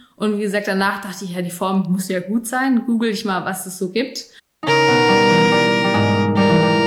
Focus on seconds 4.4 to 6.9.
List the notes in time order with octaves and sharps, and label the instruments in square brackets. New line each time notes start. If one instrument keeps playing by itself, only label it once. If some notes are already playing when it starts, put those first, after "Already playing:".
[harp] C#3 C#4 D#4 [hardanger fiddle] A#4
[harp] B2 B3
G3
E3
G3
G3
G#2 G#3
[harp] G3 [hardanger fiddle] A#4
[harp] E3
G3